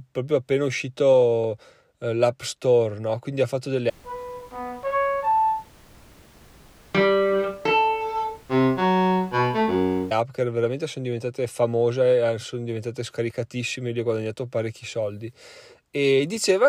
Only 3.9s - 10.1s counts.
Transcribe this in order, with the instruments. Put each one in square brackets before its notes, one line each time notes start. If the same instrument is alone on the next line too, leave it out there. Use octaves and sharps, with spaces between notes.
[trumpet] B4
B3
C#5
A5
[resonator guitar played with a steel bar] G3
A4
[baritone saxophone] C3
F#3
B2
A3
F#2